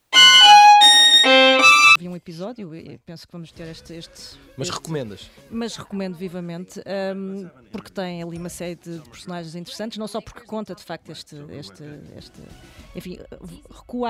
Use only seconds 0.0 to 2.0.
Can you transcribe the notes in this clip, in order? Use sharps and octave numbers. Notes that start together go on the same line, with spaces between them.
C6 F#6
G#5
A#6
C4
D6 E6